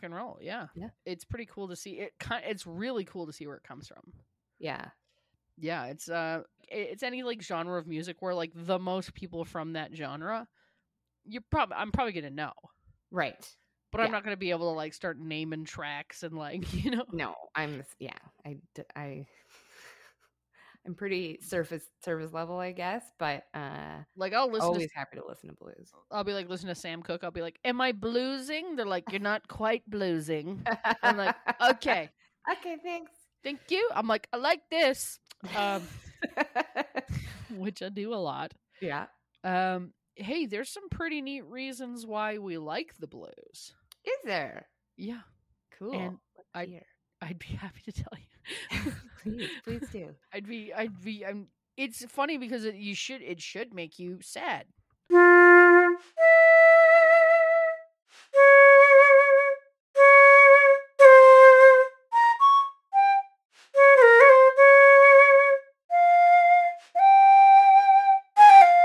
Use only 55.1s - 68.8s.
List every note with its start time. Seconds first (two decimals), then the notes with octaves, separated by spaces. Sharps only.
55.11 F4
56.19 E5
58.35 C#5
59.97 C#5
60.99 C#5
61.05 C5
62.13 A#5
62.40 C#6
62.94 G5
63.75 C#5
63.96 C5
64.02 A#4
64.21 C#5
64.29 C5
64.57 C#5
65.91 F5
66.95 F5
66.99 G5
68.37 G#5
68.50 G5
68.61 F5